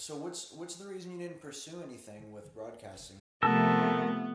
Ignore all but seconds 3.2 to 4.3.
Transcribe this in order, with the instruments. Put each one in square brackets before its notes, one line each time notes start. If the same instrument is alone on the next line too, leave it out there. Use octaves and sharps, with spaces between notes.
[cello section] C3 F3 A3 [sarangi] B3 [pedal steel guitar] A#4 A5 E6